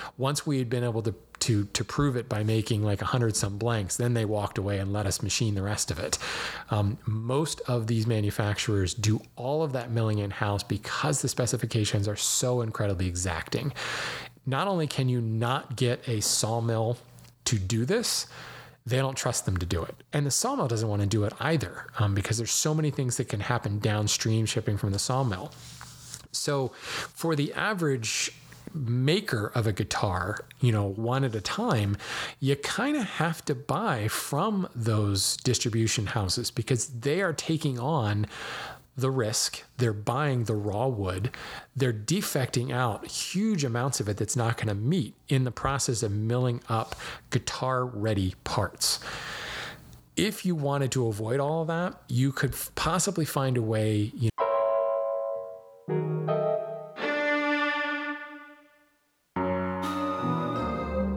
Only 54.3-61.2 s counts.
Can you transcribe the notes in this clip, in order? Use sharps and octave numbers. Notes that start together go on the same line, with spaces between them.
A#4 C#5 E5 G5 B5 C6
D#3 F#3 F#4 G#4 A#4
A4 D#5 E5 G5
D4
F#2 F#3 A#5
D4 D#6
A#2 E3 B3
D2 G3 A#3 C5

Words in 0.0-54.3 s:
Once we had been able to to to prove it by making like a hundred some blanks. Then they walked away and let us machine the rest of it. Um, most of these manufacturers do all of that milling in house because the specifications are so incredibly exacting. Not only can you not get a sawmill to do this, they don't trust them to do it. And the sawmill doesn't want to do it either um, because there's so many things that can happen downstream shipping from the sawmill. So for the average maker of a guitar, you know, one at a time, you kind of have to buy from those distribution houses because they are taking on the risk. They're buying the raw wood. They're defecting out huge amounts of it that's not going to meet in the process of milling up guitar ready parts if you wanted to avoid all of that, you could possibly find a way, you